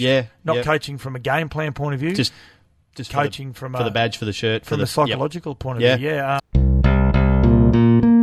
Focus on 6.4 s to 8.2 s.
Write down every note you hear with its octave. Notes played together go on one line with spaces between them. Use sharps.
C2
C2
C2
A#2
A#2
A#3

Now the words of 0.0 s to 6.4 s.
Yeah, not yep. coaching from a game plan point of view, just just for the- coaching from for a- the badge for the shirt from for a the psychological point of Yeah. view. Yeah.